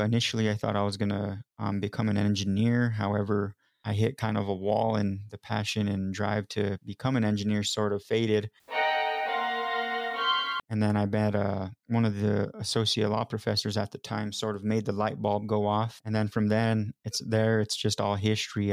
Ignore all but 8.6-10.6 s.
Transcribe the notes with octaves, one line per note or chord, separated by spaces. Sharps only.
A4 D#5 F#5 G5 A#5
A#3 F5 F#5 C6 A#6
C6 C#6 F6 G6 B6 C7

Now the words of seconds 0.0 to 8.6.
Initially, I thought I was going to um, become an engineer. However, I hit kind of a wall and the passion and drive to become an engineer sort of faded.